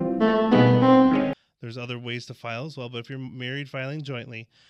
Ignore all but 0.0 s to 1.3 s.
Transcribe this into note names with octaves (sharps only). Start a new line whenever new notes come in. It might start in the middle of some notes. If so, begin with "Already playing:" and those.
Already playing: E3 G3 C4 F4
A3
B2 G3 A#3 B3 D#4 G#4
C4
D#3 G#3 C#4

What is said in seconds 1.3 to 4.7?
there's other ways to file as well, but if you're married filing jointly,